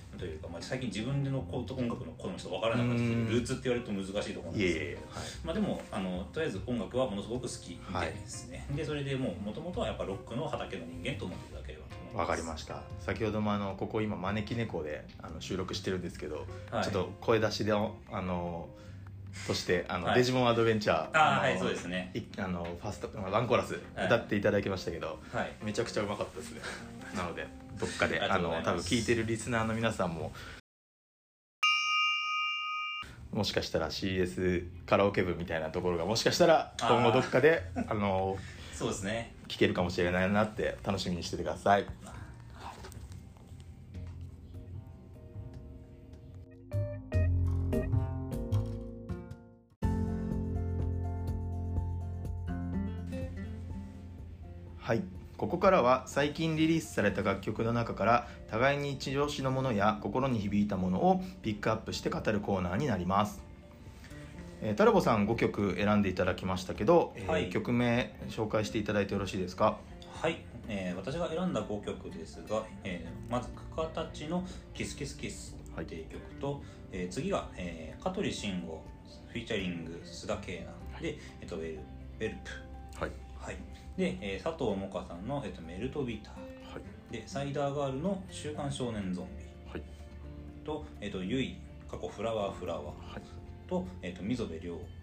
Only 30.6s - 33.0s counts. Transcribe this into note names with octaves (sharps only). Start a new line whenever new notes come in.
D#6 D7 D#7 F7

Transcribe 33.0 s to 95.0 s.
もしかしたら CS カラオケ部みたいなところがもしかしたら今後どっかであの そうですね。聞けるかもしれないなって楽しみにしててくださいここからは最近リリースされた楽曲の中から互いに一押しのものや心に響いたものをピックアップして語るコーナーになります、えータラボさん5曲選んでいただきましたけど、えーはい。曲名紹介していただいてよろしいですか？はい、えー私が選んだ5曲ですが、えーまず「かかたちのキスキスキス」っていう曲と、えー次が、えー香取慎吾フィーチャリング須田景奈で、えっとウェル「ウェルプ。はい」はい、で、えー佐藤萌歌さんの、えっと「メルトビター。はい」でサイダーガールの「週刊少年ゾンビ。はい」と、えっとゆい過去フラワーフラワー。はい。と、えっと溝部亮